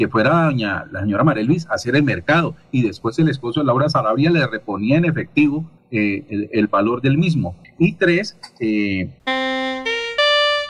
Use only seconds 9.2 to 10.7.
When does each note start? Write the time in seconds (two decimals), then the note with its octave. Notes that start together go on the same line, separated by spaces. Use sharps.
9.27 C4
9.86 A#4
10.18 D5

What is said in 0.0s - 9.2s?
que fuera doña, la señora Marelis a hacer el mercado y después el esposo de Laura Sarabia le reponía en efectivo eh, el, el, valor del mismo. Y tres, eh,